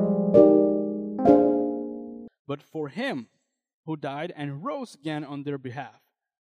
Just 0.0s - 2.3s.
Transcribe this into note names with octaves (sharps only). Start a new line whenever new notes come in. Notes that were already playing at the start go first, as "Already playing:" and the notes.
Already playing: F3 G3 G#3
D#4 G4 A#4 D5
C4
A#3 D4 G#4 C5 F5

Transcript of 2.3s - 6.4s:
but for him who died and rose again on their behalf.